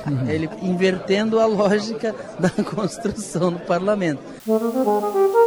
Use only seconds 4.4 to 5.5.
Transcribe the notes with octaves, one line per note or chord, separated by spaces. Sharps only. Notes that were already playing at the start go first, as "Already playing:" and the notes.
A3
A#3
C4
G#3
G#4
G4
A#4